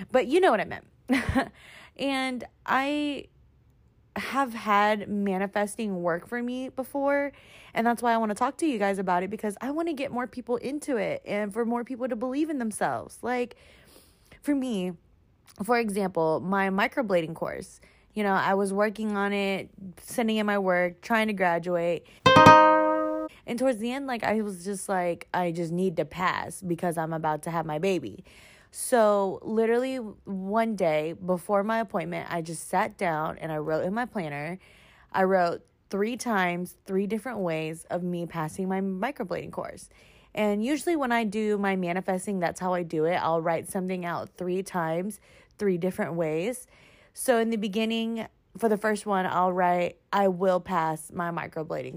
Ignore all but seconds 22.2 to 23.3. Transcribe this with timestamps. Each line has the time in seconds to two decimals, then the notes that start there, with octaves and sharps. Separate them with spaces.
22.26 C5
22.36 D#4
22.46 D#4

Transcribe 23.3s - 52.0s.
And towards the end, like, I was just like, I just need to pass because I'm about to have my baby. So, literally, one day before my appointment, I just sat down and I wrote in my planner. I wrote three times, three different ways of me passing my microblading course. And usually, when I do my manifesting, that's how I do it. I'll write something out three times, three different ways. So, in the beginning, for the first one, I'll write, I will pass my microblading